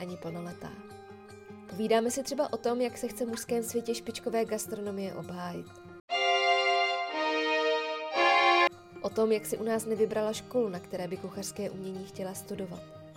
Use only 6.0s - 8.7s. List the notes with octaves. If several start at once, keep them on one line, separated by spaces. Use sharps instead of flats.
G4 C5 F5
D#4 A#4 D#5
F4 G#4 C#5 G5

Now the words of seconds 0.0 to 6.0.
ani plnoletá. Povídáme si třeba o tom, jak se chce mužském světě špičkové gastronomie obhájit.